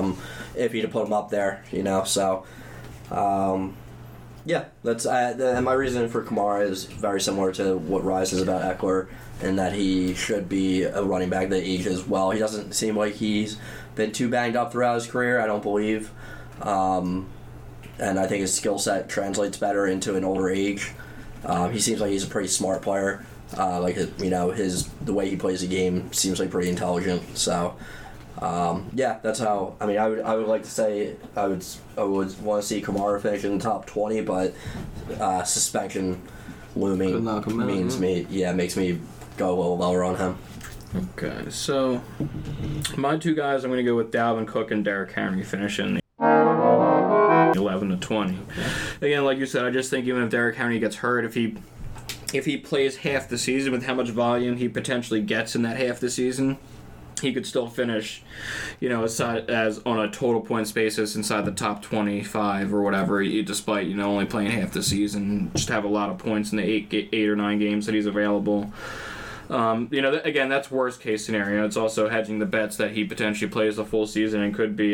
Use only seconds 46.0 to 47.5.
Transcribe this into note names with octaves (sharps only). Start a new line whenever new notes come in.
D#3 A#3 C#4 D#4
E3 A3
A#2 F3 F#3 B3
D#3 F#3 A3 C4 D4 D#4
G#3 A3
E3 E4 F#4 G5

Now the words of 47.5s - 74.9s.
11 to 20. Again, like you said, I just think even if Derrick Henry gets hurt, if he if he plays half the season with how much volume he potentially gets in that half the season, he could still finish, you know, aside, as on a total points basis inside the top 25 or whatever, despite you know only playing half the season, just have a lot of points in the eight eight or nine games that he's available. Um, you know, again, that's worst case scenario. It's also hedging the bets that he potentially plays the full season and could be